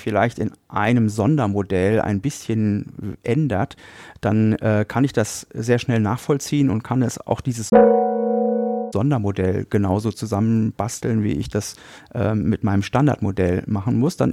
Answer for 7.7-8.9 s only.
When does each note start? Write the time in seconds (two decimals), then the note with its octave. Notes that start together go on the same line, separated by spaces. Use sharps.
7.72 A3 A#4 B4 C#5 F#5